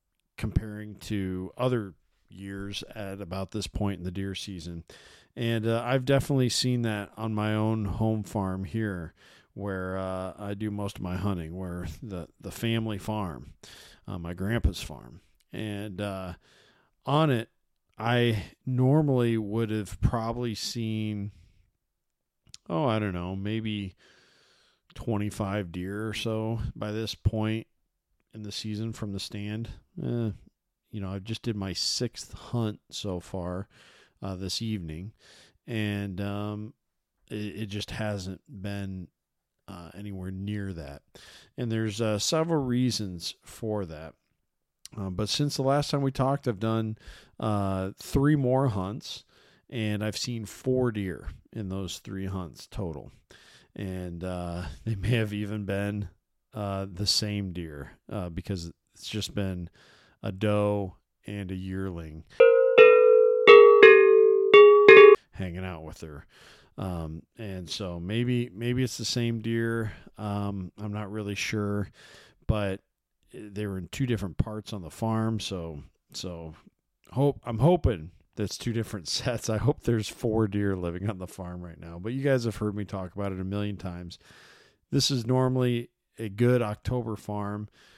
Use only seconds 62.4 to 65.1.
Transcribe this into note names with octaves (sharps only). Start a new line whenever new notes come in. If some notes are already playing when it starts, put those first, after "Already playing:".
Already playing: A#4 C5
A4 B4
G#4 A#4
G4 A4
G#4
G4 A4
G#4